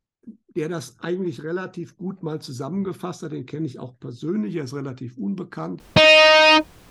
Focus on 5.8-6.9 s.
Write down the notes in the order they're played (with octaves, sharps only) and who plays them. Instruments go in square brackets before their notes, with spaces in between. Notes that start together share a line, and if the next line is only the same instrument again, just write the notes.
[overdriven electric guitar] D#4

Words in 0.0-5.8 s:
der das eigentlich relativ gut mal zusammengefasst hat. Den kenne ich auch persönlich. Er ist relativ unbekannt.